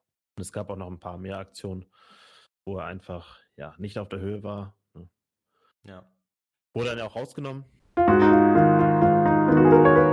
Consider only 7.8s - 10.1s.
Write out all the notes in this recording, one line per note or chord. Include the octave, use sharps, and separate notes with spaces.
F4
G#2 F#4
D#4
F4
D#3 F4
F4
G#2 F4
D#4
D#3 B3
F#4
G#4
A#4
C#5
B4